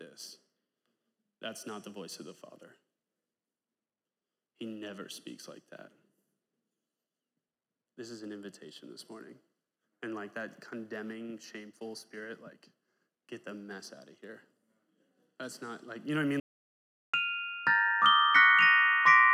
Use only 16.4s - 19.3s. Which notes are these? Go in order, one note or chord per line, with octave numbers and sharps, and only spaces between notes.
F6 D#7 F7
A#5 F6 G6 A6 A#6
D6 D#6 F6 G7
C#6 F6 F#6 A#6 B6 C#7
A#6 D#7 F7
C6 D6 A#6 B6 D7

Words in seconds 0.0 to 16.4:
this that's not the voice of the father. He never speaks like that. This is an invitation this morning and like that condemning shameful spirit like get the mess out of here that's not like, you know what I mean?